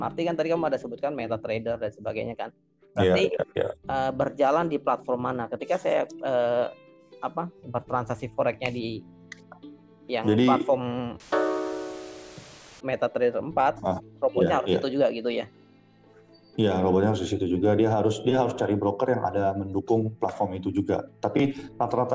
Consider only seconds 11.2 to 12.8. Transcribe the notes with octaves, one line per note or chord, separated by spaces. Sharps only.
D#4 F#4 A4 C#5 D5 F#5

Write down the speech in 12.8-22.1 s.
MetaTrader 4, ah, robotnya yeah, harus yeah. itu juga gitu ya? Iya, robotnya harus di situ juga. Dia harus dia harus cari broker yang ada mendukung platform itu juga. Tapi rata-rata